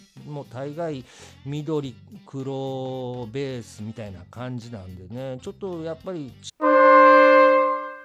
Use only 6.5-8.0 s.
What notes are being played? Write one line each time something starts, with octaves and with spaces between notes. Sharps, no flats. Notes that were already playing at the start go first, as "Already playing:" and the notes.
D4 C5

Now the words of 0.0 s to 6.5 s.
もう大概緑黒ベースみたいな感じなんでね。ちょっとやっぱり違